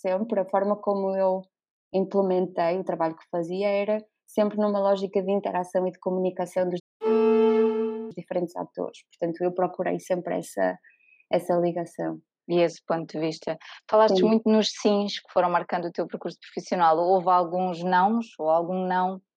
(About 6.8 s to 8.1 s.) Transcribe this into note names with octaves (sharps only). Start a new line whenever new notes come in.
A#3 A4